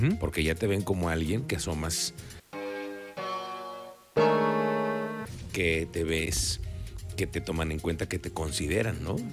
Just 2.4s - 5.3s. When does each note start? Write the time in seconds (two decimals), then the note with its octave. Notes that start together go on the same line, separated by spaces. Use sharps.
2.53 G2
3.17 A#2 F#3
4.17 D#3 G#3 A3 D4 G#4 A#4 C#5 E5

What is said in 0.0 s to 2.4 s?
porque ya te ven como alguien que asomas,